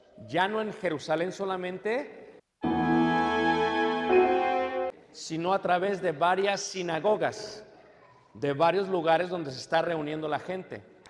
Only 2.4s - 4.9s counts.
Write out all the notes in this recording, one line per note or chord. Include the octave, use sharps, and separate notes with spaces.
E2 E3 A3 B3 G#5
C4 F#4 D#7